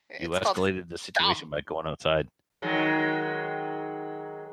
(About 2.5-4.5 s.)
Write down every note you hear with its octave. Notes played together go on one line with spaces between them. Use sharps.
D#3 F#3 G#3